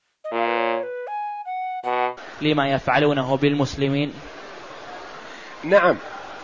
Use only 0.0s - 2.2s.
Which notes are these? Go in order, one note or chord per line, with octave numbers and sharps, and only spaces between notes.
D#5
A#2 F5
B4
C#5
B4
G#5
F#5
B2 F#5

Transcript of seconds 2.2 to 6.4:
لما يفعلونه بالمسلمين؟ نعم.